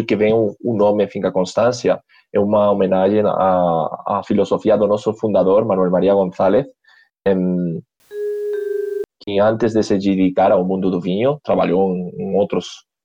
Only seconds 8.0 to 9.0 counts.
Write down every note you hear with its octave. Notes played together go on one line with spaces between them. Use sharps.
G#4
G4